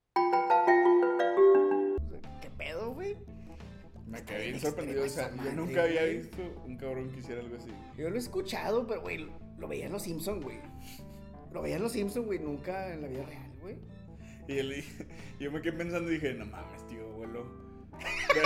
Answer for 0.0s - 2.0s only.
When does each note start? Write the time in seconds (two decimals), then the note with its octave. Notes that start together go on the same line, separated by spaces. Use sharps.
0.16 F4 G5 B5
0.33 B4 G5 B5
0.50 B4 F5 A5
0.67 F4 E5 G5
0.85 F4
1.03 B4
1.19 B4 D5 F5
1.37 G4
1.55 D4
1.71 D4